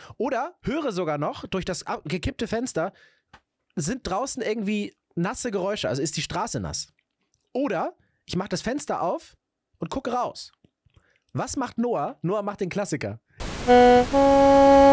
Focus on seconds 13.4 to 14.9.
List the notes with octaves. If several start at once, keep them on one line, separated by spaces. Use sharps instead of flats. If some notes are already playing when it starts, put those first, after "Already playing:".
B3
C#4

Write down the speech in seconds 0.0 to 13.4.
oder höre sogar noch durch das gekippte Fenster, sind draußen irgendwie nasse Geräusche, also ist die Straße nass. Oder ich mache das Fenster auf und gucke raus. Was macht Noah? Noah macht den Klassiker.